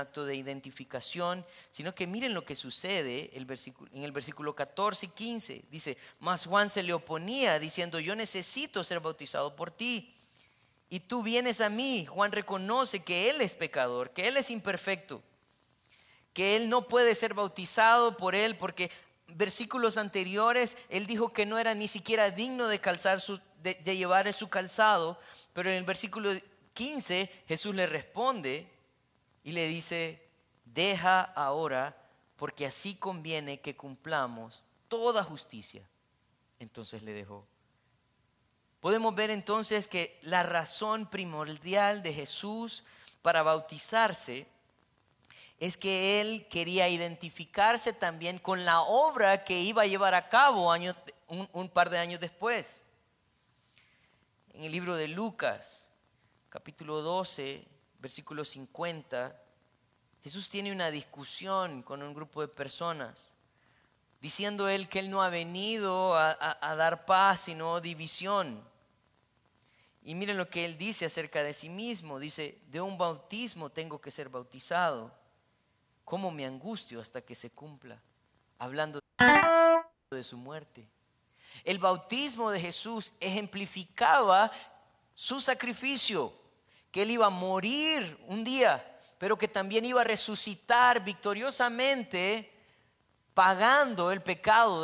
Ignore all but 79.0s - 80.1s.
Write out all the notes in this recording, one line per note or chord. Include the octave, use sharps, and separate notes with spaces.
B3
D4
G4
E4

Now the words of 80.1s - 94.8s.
de su muerte. El bautismo de Jesús ejemplificaba su sacrificio, que él iba a morir un día, pero que también iba a resucitar victoriosamente pagando el pecado